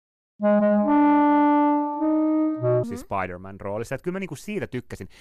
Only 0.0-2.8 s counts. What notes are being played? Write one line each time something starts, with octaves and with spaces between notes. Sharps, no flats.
G#3
G#3
D4
D#4
B2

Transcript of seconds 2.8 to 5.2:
siis Spider-Man roolissa. Että kyllä mä niinku siitä tykkäsin.